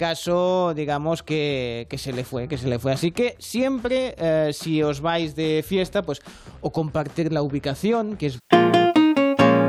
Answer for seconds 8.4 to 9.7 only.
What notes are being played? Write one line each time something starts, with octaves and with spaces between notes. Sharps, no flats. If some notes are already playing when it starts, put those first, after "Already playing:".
A#2 F3 G#3 F4
F4
D#4
C#4
A#2 F3 G#3 C#4